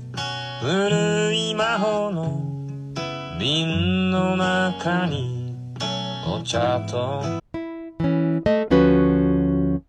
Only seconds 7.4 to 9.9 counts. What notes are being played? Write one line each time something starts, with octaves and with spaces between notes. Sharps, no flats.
E4
E3 C#4
A3 D#5
D2 F3 C#4 F#4 B4